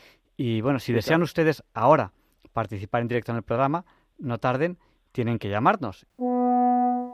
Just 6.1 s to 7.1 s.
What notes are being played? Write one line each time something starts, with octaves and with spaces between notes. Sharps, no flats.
B3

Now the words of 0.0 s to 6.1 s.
Y bueno, si desean ustedes ahora participar en directo en el programa, no tarden, tienen que llamarnos.